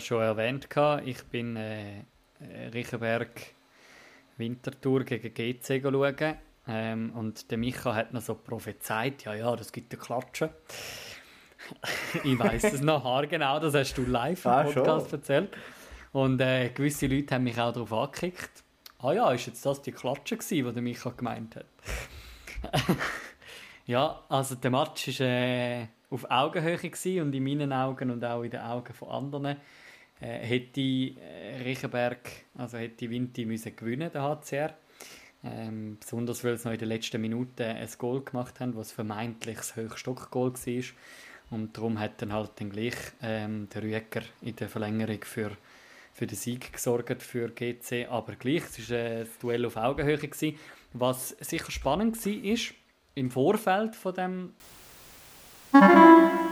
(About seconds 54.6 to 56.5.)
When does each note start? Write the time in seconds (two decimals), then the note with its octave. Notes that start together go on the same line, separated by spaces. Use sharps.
55.74 C#4
55.81 G3
55.88 F4
55.95 E4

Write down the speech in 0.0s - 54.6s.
schon erwähnt. gehabt. Ich bin äh, Riechenberg Wintertour gegen GC schauen. Ähm, und der Micha hat noch so prophezeit, ja, ja, das gibt eine Klatsche. ich weiß es noch haargenau, das hast du live im Ah, Podcast schon. erzählt. Und äh, gewisse Leute haben mich auch darauf angekickt. Ah ja, ist jetzt das die Klatsche gewesen, die der Micha gemeint hat? Ja, also der Match war äh, auf Augenhöhe gewesen und in meinen Augen und auch in den Augen von anderen äh, hätte äh, Riechenberg, also hätte Vinti müssen gewinnen, der HCR. Ähm, besonders weil sie noch in den letzten Minuten ein Goal gemacht haben, was vermeintlich das Höchststock-Goal war. Und darum hat dann halt dann gleich ähm, der Rüeger in der Verlängerung für, für den Sieg gesorgt für GC. Aber gleich, es war das Duell auf Augenhöhe. Gewesen. Was sicher spannend war, im Vorfeld von dem